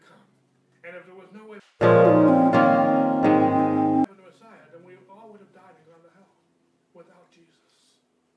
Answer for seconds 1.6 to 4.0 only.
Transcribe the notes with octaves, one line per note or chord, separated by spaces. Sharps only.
A#2 F3 G#3 C#4 A#4
F4
D#4
C4
D#3 A#3 C4 C#4 F4
G#2 D#3 G#3